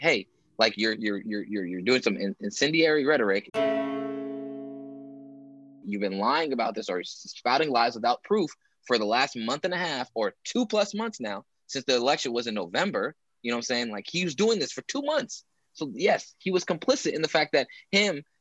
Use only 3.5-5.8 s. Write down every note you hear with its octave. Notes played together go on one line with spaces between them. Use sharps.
C#3 A3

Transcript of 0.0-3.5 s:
"Hey, like you're you're you're you're, you're doing some incendiary rhetoric.